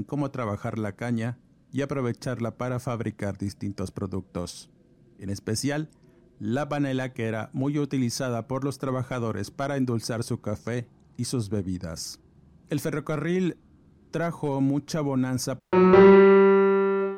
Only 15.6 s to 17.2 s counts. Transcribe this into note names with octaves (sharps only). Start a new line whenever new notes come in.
F#3
G3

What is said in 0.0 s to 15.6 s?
cómo trabajar la caña y aprovecharla para fabricar distintos productos, en especial la panela que era muy utilizada por los trabajadores para endulzar su café y sus bebidas. El ferrocarril trajo mucha bonanza